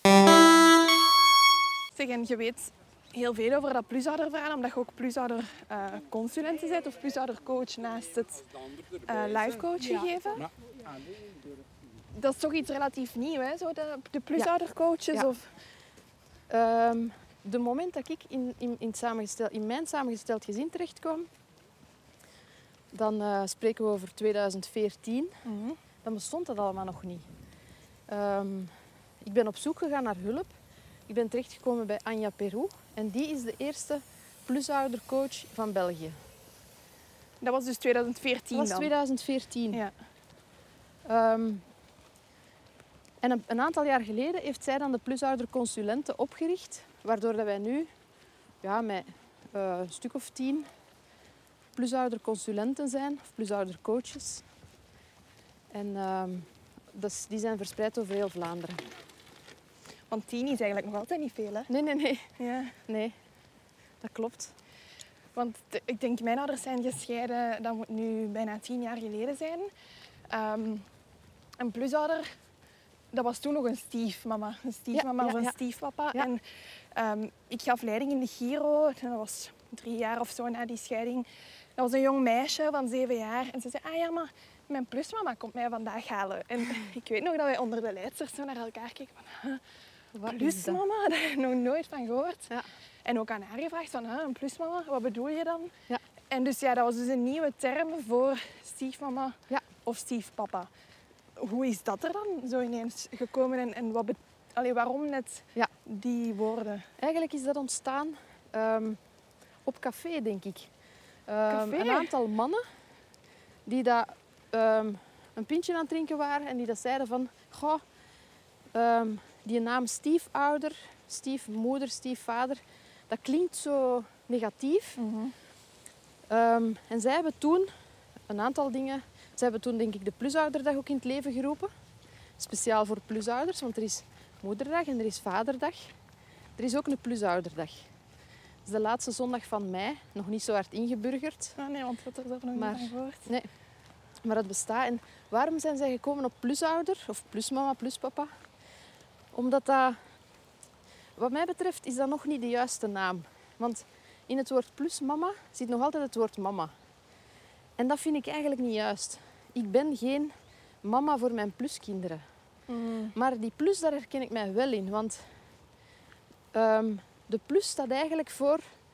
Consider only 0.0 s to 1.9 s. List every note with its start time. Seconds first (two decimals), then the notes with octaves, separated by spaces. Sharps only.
0.05 G3
0.27 E4
0.88 C#6